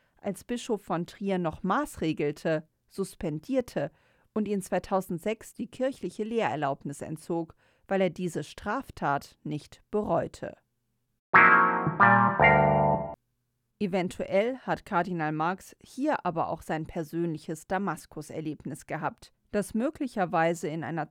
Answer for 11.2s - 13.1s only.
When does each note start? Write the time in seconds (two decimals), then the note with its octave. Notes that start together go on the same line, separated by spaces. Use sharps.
11.33 F3 F#3 A#3 C4 D#4 E4
12.00 A#2 G3
12.40 D2 G2 A#4 F5